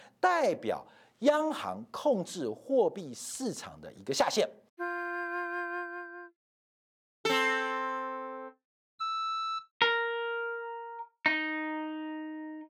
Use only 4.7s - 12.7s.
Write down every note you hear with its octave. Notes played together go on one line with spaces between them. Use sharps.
F4 G6
C4 A4
E6
A#4
D#4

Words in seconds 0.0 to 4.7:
代表央行控制货币市场的一个下限。